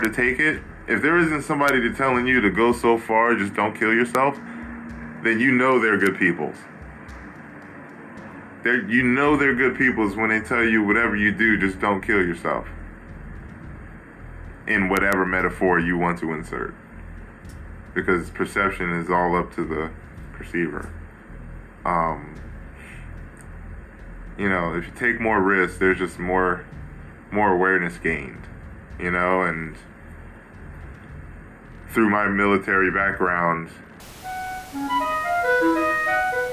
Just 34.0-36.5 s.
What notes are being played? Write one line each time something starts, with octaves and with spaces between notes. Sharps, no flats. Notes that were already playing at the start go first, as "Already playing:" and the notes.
F#5
C#4
B5
D#5
F5
B4
E4
D#5
F#5
B4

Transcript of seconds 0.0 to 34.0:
to take it, if there isn't somebody to telling you to go so far, just don't kill yourself, then you know they're good peoples. They're, you know they're good peoples when they tell you whatever you do, just don't kill yourself. In whatever metaphor you want to insert. Because perception is all up to the perceiver. Um, you know, if you take more risks, there's just more more awareness gained. You know, and through my military background